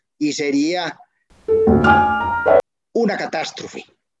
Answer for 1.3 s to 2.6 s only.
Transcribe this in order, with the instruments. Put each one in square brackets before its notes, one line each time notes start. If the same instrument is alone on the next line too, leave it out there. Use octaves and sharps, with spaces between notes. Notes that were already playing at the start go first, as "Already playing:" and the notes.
[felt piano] A4
D2
G#5 D6 F6
A#5
B4 C#5 D5 E5 F#5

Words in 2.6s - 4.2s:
una catástrofe.